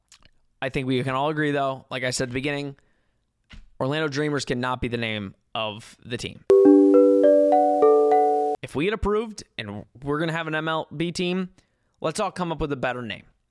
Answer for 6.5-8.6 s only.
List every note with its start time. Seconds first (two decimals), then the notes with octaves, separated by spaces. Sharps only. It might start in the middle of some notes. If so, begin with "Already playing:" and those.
Already playing: G4 B4
6.65 D4
6.94 B4
7.24 D5
7.52 F#5
7.82 A4
8.11 F#5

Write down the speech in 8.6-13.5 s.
If we get approved and we're going to have an MLB team, let's all come up with a better name.